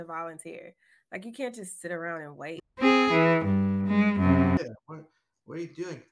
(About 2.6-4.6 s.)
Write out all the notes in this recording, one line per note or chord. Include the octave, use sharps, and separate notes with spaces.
C4 G#4
E3
G2
G#3
F#2 C3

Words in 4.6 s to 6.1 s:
yeah what, what are you doing?